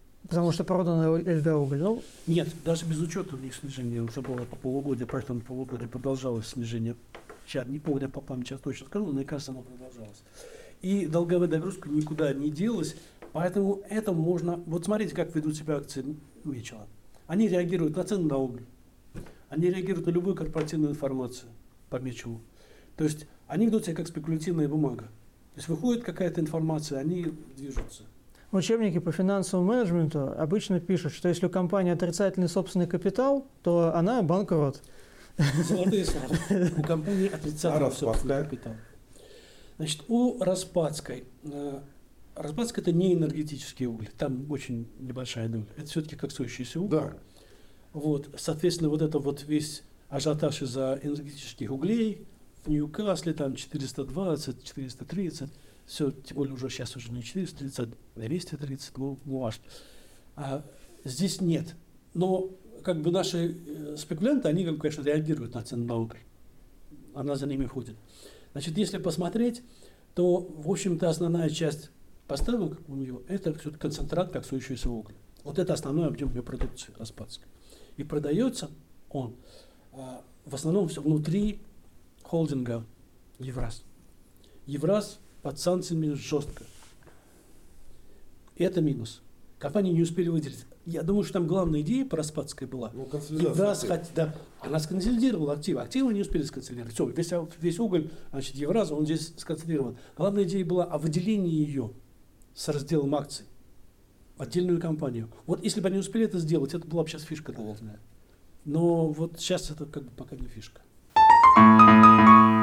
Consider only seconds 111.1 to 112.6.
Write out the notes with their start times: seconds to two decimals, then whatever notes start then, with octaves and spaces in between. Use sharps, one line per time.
111.16 A5
111.30 A#5
111.43 C6
111.56 A2 C#6
111.79 D#6
111.88 A2
112.03 D#6
112.18 A2
112.27 C#6